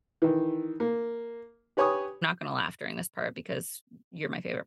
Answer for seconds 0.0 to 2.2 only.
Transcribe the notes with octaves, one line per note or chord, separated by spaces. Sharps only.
D#3 E3
A#3
G4 B4 C#5 G#5 C#6 D#6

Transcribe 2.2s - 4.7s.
not going to laugh during this part because you're my favorite